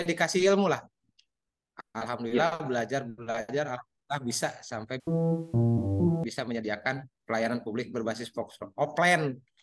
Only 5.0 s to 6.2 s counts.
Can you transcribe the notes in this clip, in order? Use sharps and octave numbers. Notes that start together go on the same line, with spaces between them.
E3
A#2
G2
F3
E3